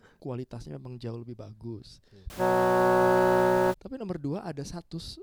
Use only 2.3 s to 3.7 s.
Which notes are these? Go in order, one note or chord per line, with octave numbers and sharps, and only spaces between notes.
B2 F#3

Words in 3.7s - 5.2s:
tapi nomor dua ada satu